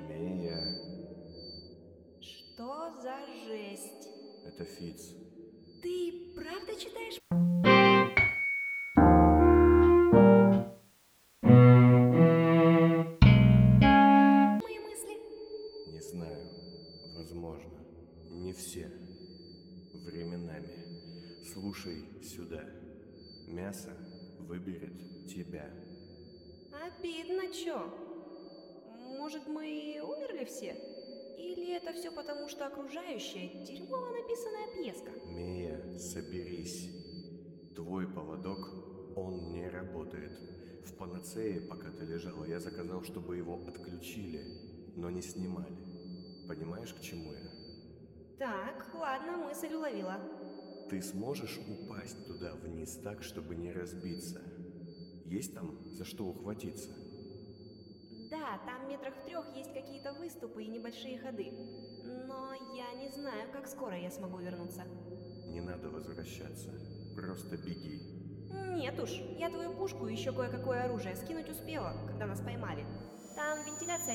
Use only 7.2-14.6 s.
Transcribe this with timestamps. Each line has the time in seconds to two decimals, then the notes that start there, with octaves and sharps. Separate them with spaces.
7.31 F3
7.64 A#2 G3 C4 G4 C5
8.17 C#7
8.97 D#2 F3
9.38 F4
10.12 A#2 G3 A#4
11.44 B2
12.13 E3
13.22 B1 G#3
13.81 G#3 C#4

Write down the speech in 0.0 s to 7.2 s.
Мия, Что за жесть? это Фиц. Ты правда читаешь